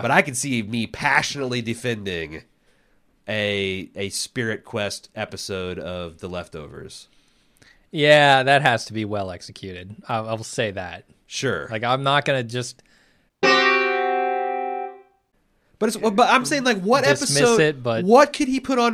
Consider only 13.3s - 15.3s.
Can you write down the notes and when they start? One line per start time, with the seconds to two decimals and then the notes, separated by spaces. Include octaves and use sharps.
13.43 C4 F#4 G4